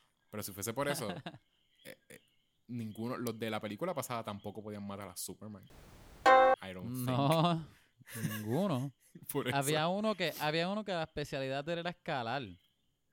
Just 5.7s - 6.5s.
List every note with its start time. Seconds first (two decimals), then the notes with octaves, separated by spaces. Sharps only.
6.26 C4 F#4 C5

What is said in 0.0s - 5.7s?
Pero si fuese por eso, eh, eh, ninguno, los de la película pasada tampoco podían matar a Superman.